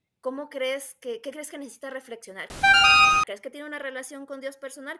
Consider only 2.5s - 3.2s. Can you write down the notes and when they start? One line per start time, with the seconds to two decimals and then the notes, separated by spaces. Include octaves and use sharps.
2.63 G5
2.74 F6
2.84 D#6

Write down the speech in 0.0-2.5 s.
¿Cómo crees que, qué crees que necesita reflexionar?